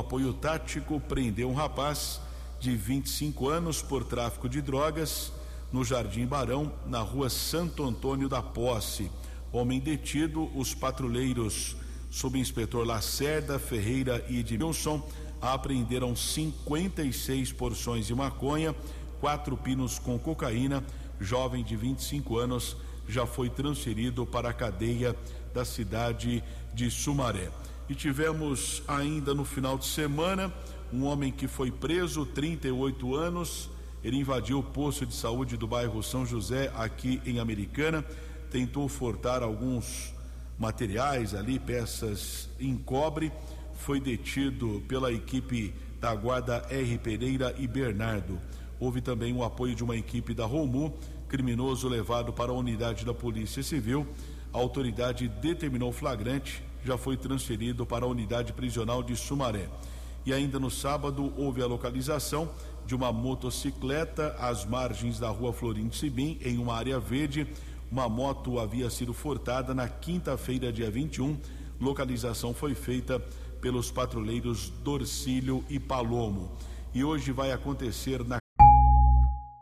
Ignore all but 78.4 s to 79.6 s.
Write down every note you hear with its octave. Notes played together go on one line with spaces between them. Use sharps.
B1 G#5